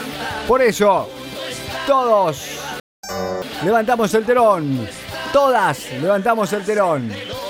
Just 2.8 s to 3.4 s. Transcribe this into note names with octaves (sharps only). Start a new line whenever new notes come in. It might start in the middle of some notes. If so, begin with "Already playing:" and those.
G5
F#2 D5 F#5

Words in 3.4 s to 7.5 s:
levantamos el telón. Todas levantamos el telón.